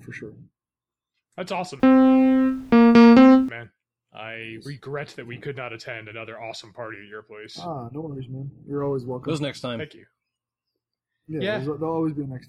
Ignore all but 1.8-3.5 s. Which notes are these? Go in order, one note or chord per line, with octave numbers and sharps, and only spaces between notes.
C4
A#3
A#3
C4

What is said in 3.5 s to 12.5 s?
man. I regret that we could not attend another awesome party at your place. Ah, no worries, man. You're always welcome. Those next time. Thank you. yeah, yeah. There's, there'll always be next